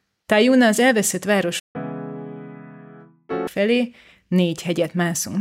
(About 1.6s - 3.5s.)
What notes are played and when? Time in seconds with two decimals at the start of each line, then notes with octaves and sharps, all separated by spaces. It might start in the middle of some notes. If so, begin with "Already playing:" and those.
1.75 C#3 E3 G#3 B3 E4
3.29 F3 A3 C#4 F#4 A4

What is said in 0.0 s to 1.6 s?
Tájúna az elveszett város